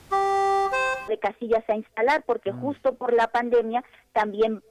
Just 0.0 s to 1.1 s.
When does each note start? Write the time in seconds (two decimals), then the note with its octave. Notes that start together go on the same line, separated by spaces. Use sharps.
0.12 G4
0.72 C5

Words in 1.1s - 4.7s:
de casillas a instalar, porque mm. justo por la pandemia también